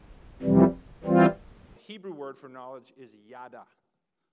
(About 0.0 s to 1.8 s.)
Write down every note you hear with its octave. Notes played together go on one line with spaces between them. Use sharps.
F2 C3 E3 G3
E3 G3 C4 F4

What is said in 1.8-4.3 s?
Hebrew word for knowledge is yada.